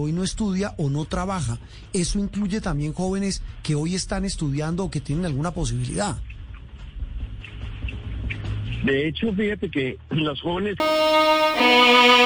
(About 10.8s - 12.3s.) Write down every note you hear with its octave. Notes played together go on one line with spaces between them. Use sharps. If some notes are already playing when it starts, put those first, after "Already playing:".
Already playing: D#4
B3